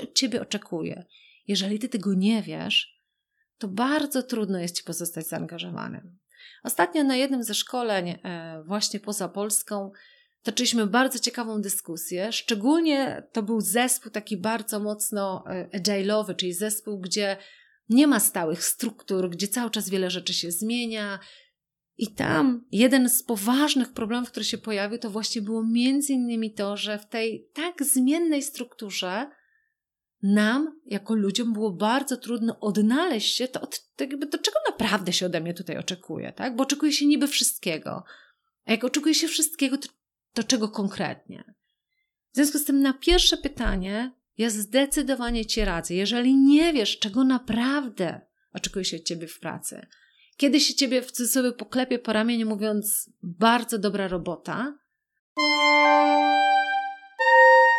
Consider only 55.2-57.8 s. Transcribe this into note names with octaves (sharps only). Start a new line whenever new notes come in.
D4 C6
G5
C5 A#5